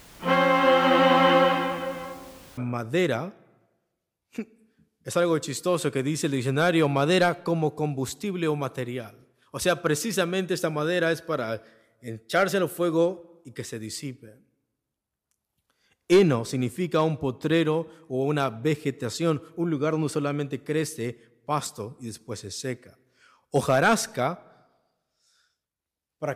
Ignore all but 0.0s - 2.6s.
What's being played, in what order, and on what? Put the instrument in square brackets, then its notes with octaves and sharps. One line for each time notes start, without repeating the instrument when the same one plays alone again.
[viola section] F3 C4 C#4 C5